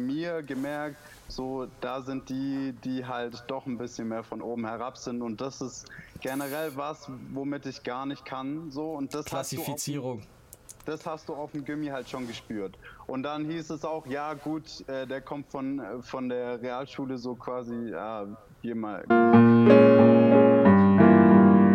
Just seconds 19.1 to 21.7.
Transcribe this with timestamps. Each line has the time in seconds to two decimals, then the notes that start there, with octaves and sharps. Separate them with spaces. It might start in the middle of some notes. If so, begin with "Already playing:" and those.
Already playing: A#3 F4
19.33 A#2
19.66 G#3 C#4
19.99 A#2
20.31 G#3 C#4
20.65 G2
20.98 E3 A#3 F4
21.31 G2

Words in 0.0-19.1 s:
mir, gemerkt, so da sind die, die halt doch ein bisschen mehr von oben herab sind. Und das ist generell was, womit ich gar nicht kann. So. Und das Klassifizierung das hast du auf dem Gimmi halt schon gespürt. Und dann hieß es auch, ja gut, äh, der kommt von, äh, von der Realschule so quasi, ja, geh mal,